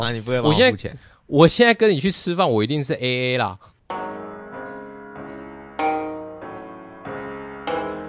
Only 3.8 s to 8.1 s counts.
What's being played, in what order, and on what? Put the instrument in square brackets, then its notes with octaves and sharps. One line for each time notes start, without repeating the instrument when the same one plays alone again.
[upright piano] G#1 F#2 D#3 G#3 [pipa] F#3
[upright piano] C#3 G#3 C4
C#2 C#3 G#3 C#4 E4
[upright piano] G#2 F#3 C4 D#4 [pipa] D#3
[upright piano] A1 A2 F#3 A3 C#4
C#2 C#3 G#3 C4
[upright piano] E2 D#3 G#3 C4 [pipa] E3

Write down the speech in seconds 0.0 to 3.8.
啊，你不会帮我付钱？我现在跟你去吃饭，我一定是 A A 啦。